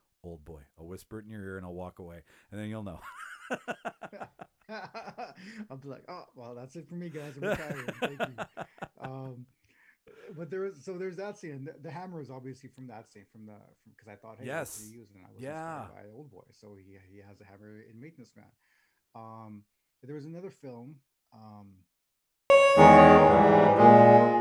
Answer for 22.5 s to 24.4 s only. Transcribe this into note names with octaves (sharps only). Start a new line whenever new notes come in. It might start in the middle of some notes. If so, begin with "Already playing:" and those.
Already playing: C#5
E2 D#3 G#3
G#2 E3 G3
A#2 G#3